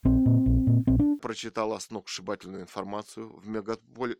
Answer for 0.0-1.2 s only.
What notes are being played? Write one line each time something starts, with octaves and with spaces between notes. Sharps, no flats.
A#1 C4
A#2
A#1
A#2
A#1 C4
D4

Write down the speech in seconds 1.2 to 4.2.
прочитала сногсшибательную информацию в, Мегаполи...